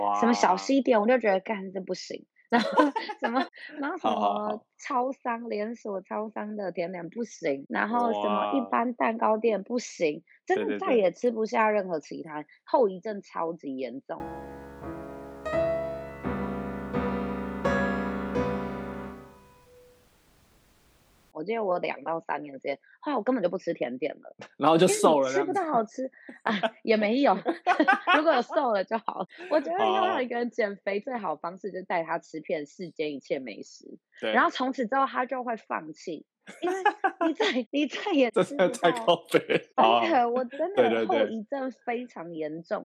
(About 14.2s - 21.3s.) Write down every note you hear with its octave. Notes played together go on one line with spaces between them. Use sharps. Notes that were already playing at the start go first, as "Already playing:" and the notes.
Already playing: C#2 C#3 E3 G#5
C#2 C#3 E3
D#5
C#2 C#3 E3 E5
C#2 C#3 G3 B3
C#2 C#3 G3 B3
C#2 C#3 G3 B3 C#5
C#2 C#3 G3 B3 B4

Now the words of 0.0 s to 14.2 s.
什么小西点，我就觉得干这不行。然后什么，然后什么超商连锁超商的甜点不行，然后什么一般蛋糕店不行，真的再也吃不下任何其他，后遗症超级严重。